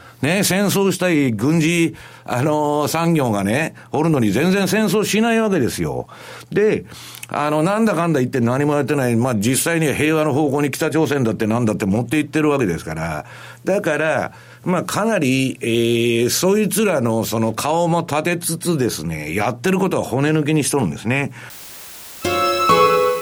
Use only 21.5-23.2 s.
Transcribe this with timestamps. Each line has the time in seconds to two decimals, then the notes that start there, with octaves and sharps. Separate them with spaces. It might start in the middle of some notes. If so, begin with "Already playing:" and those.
22.25 F4 C5 C#5 E6
22.69 G#4 B4 C#6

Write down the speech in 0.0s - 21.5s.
ね、戦争したい軍事、あのー、産業がね、おるのに全然戦争しないわけですよ。で、あの、なんだかんだ言って何もやってない、まあ実際には平和の方向に北朝鮮だってなんだって持っていってるわけですから、だから、まあかなり、えー、そいつらのその顔も立てつつですね、やってることは骨抜きにしとるんですね。